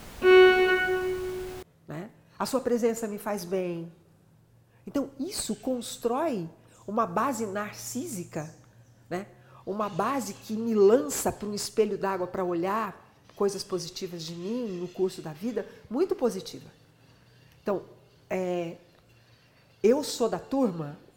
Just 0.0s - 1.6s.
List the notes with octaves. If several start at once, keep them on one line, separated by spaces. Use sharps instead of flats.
F#4